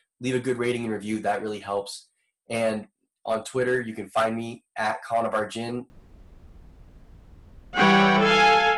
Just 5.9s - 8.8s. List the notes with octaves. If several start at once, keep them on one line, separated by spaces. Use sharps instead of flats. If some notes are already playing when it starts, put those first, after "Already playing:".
E3 G3 C#5 F#5 G5
A4 F5 G#5